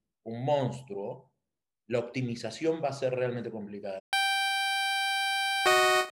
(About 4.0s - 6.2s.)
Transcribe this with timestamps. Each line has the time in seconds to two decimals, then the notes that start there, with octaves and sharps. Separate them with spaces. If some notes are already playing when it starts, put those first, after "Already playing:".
4.13 G5
5.66 F#4 D#5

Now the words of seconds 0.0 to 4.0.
un monstruo, la optimización va a ser realmente complicada.